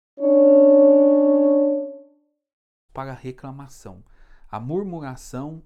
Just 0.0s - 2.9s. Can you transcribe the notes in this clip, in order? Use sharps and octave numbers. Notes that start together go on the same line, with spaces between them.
C#4 D4 C#5